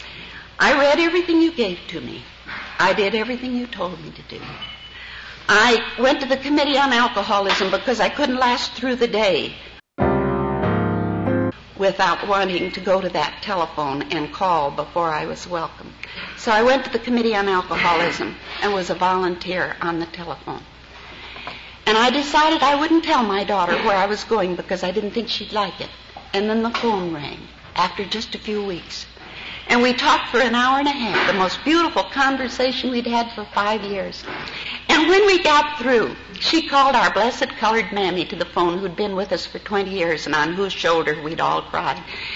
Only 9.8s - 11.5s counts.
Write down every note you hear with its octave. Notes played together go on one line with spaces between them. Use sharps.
C#2 C3 G3 C#4 F4
G#2 F3 A#3 D#4
G#2 F3 C4 F4 C5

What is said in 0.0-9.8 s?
I read everything you gave to me. I did everything you told me to do. I went to the Committee on Alcoholism because I couldn't last through the day